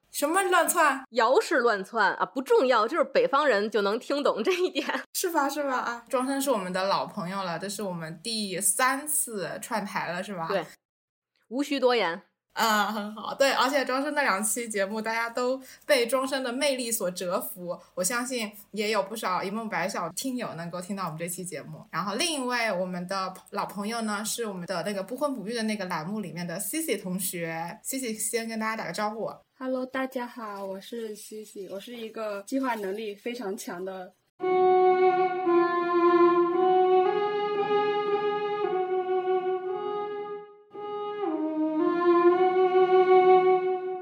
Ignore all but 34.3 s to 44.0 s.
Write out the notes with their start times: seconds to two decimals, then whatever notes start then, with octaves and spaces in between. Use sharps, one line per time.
34.42 F#4
35.47 F4
36.52 F#4
37.05 G#4
37.58 G#4
38.11 G#4
38.64 F#4
39.68 G#4
40.74 G#4
41.27 D#4
41.79 F4
42.32 F#4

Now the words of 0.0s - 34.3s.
什么乱窜？摇是乱窜啊，不重要，就是北方人就能听懂这一点，是吧？是吧？啊，庄生是我们的老朋友了，这是我们第三次串台了，是吧？对，无需多言。啊，很好，对，而且庄生那两期节目，大家都被庄生的魅力所折服。我相信也有不少一梦白晓听友能够听到我们这期节目。然后另一位我们的老朋友呢，是我们的那个不婚不育的那个栏目里面的 c c 同学 c c 先跟大家打个招呼。Hello，大家好，我是 c c 我是一个计划能力非常强的